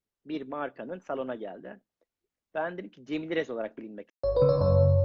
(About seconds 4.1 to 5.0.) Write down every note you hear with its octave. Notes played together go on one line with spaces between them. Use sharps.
G#1 C#5
B4
C#3
C#5
F#2 C#5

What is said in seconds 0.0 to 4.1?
Bir markanın salona geldi. Ben dedim ki Cemil Rez olarak bilinmek